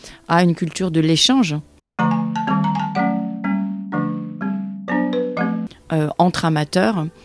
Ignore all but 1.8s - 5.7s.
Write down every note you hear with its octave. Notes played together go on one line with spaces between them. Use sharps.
D3 F3 A3 A#5
G#5
A5
D#3 G3 C4 A5
A#5
G#5
A5
F#3 A3 C#4 F#5
G3 A#3 C#4
D3 F3 A3 D4
G3 C4
F#3 B3 D4 C5
B4
F3 A3 C4 D#5